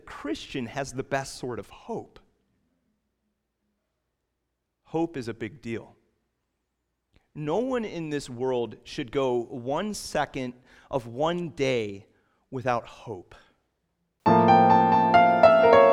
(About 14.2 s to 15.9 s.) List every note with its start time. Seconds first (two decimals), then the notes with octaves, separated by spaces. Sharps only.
14.26 A2 F3 A#3 A5
14.48 G5
14.70 A5
14.92 A5
15.14 F5
15.43 E5
15.63 A#4
15.73 C#5